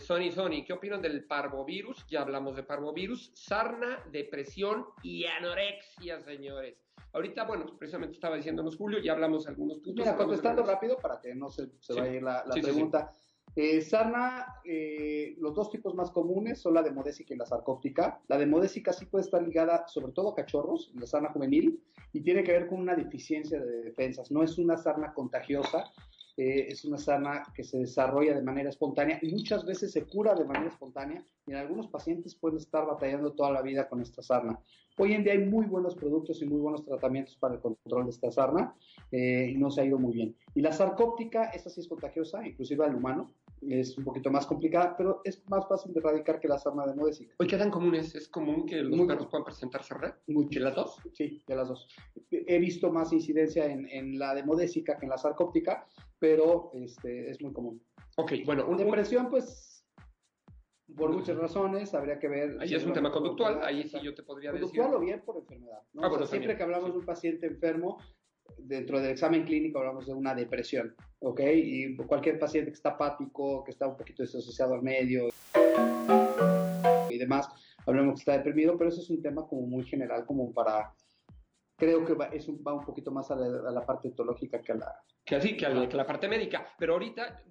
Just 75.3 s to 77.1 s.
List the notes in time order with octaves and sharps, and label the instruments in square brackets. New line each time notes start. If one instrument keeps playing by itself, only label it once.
[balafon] E4 F#4 B4 D5 D#5
A#3 C#6
A3 G4 C5 F#5 G#5
F3 A#4
B4 F5 F#5 B5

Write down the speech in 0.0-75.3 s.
Sony Sony, ¿qué opinan del parvovirus? Ya hablamos de parvovirus, sarna, depresión y anorexia, señores. Ahorita, bueno, pues precisamente estaba diciéndonos Julio, ya hablamos algunos puntos. Mira, contestando rápido para que no se, se sí. vaya a ir la, la sí, pregunta. Sí, eh, sarna, eh, los dos tipos más comunes son la demodésica y la sarcóptica. La demodésica sí puede estar ligada sobre todo a cachorros, la sarna juvenil, y tiene que ver con una deficiencia de defensas. No es una sarna contagiosa, eh, es una sarna que se desarrolla de manera espontánea y muchas veces se cura de manera espontánea y en algunos pacientes pueden estar batallando toda la vida con esta sarna. Hoy en día hay muy buenos productos y muy buenos tratamientos para el control de esta sarna eh, y no se ha ido muy bien. Y la sarcóptica, esta sí es contagiosa, inclusive al humano, es un poquito más complicada, pero es más fácil de erradicar que la sarna de modésica. Oye, ¿qué tan comunes? ¿Es común que los perros puedan presentar sarna? ¿De las dos? Sí, de las dos. He visto más incidencia en, en la de modésica que en la sarcóptica, pero este, es muy común. Ok, bueno. Depresión, pues, por muchas razones, habría que ver. Ahí es un tema conductual, ahí sí yo te podría decir. Conductual o bien por enfermedad. Ah, siempre que hablamos de un paciente enfermo, dentro del examen clínico hablamos de una depresión, ¿ok? Y cualquier paciente que está apático, que está un poquito desasociado al medio